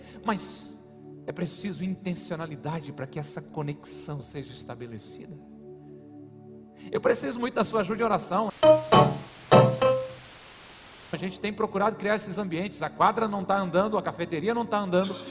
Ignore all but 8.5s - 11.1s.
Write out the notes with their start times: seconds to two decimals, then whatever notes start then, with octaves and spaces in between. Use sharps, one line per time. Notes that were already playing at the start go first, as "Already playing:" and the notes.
8.63 D#4
8.92 D3 F#3 A3 C#4
9.52 D3 F#3 A3 C4
9.82 C4